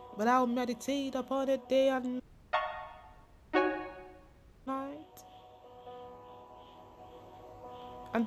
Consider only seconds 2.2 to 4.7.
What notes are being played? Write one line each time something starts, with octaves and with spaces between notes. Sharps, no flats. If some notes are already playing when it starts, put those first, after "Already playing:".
D#5 F5 F#5 A5 A#5 C#6
D#4 F#4 C#5 G#5